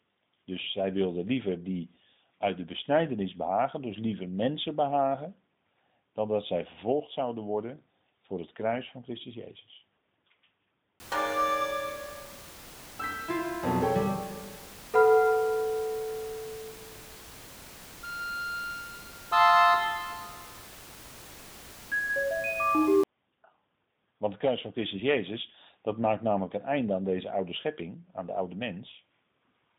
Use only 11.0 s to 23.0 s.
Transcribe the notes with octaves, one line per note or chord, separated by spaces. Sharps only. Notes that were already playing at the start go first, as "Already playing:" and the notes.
D#3 G#3 A#3 C#5 D5 D6
E6 G6 B6
E4 F4
F2 B2 F#3
A4 C#5 G5
G3
A4 B4 F#5 B5 F6
F6
F5 A5 C6 D#6 E6
G#6
C#5
E5
D#7
D6
D#4
G4